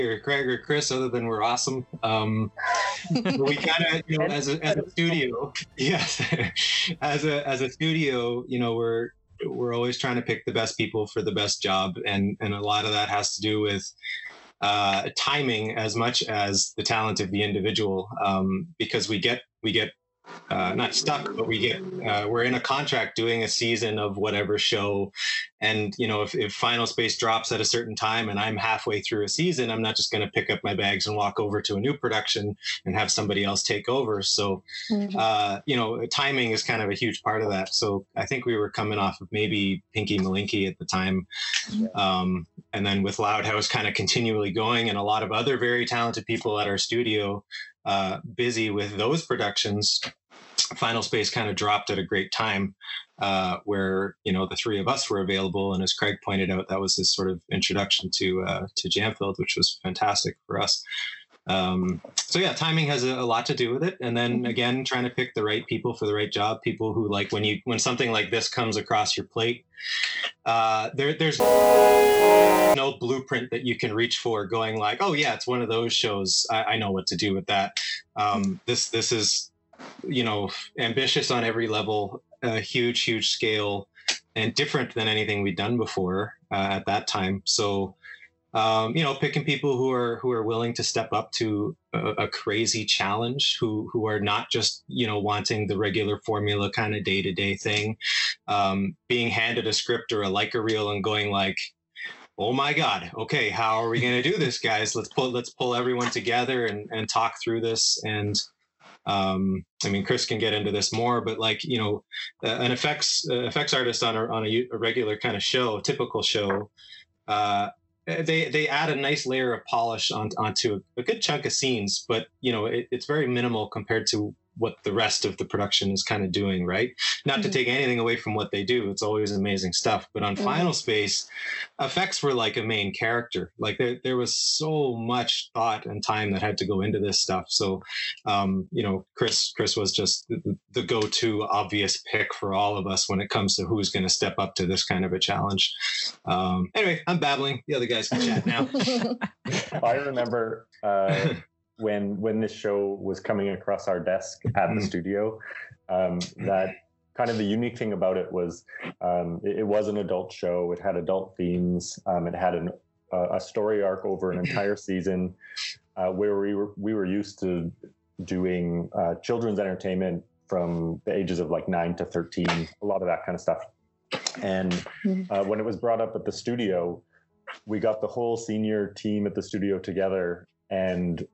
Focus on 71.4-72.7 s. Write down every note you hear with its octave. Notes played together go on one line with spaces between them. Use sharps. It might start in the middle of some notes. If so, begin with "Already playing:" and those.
Already playing: C#3 G#3 B3 B4
G#4
G#2 D#3 F#3